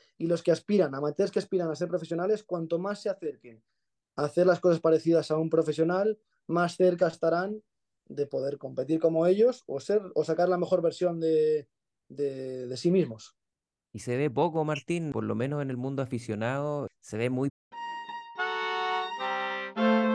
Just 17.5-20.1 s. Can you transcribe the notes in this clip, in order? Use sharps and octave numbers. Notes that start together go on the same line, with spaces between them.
A#5
F#4 A4 F#5 A#5
G3 C4 G4
A3 A4 C5 F5